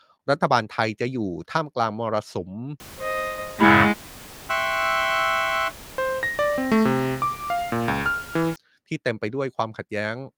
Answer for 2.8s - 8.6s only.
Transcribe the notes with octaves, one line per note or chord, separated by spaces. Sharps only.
C5 D#5
F#2 A2 C#3 G#3 E4 F#5 G#5 B5
E5 G5 C6 C#6 E6 F#6
C5
A#6
D5
C4
A3
C3
D6
F5
A#2
C#2
F6
E3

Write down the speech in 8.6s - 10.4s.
ที่เต็มไปด้วยความขัดแย้ง